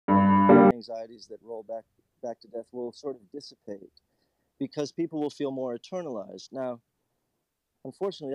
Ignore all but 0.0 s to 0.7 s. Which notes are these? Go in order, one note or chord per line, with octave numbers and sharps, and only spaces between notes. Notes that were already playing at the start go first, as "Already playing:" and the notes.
G2
D3 G3 A#3